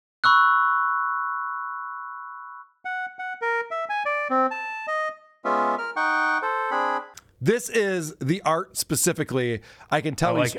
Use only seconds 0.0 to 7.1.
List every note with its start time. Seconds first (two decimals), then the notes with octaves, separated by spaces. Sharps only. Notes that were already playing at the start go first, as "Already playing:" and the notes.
0.24 B5 C#6 E6 F#6
2.85 F#5
3.19 F#5
3.42 A#4
3.71 E5
3.89 G#5
4.06 D5
4.30 C4
4.51 A5
4.87 D#5
5.45 G#3 B3 C#4 F4 E5
5.78 A#4 F6
5.96 D#4 F#5 G5 C#6
6.42 A4 C5
6.71 C4 D4 G#4 B5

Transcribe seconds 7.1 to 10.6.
This is the art specifically. I can tell like he's it.